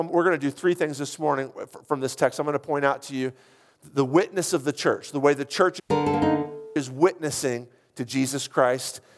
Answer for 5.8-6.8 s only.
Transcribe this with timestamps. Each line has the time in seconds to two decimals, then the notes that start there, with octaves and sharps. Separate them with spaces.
5.90 D3 A#4
6.06 A4
6.13 A#3
6.22 D#4